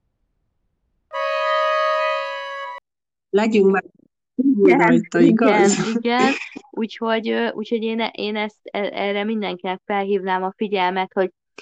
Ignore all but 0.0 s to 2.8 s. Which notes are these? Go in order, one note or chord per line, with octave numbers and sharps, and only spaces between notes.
C#5 D#5 B5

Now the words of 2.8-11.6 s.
Legyünk meg igen, rajta, igaz? Igen, igen. Úgyhogy, úgyhogy én, én ezt e, erre mindenkinek felhívnám a figyelmet, hogy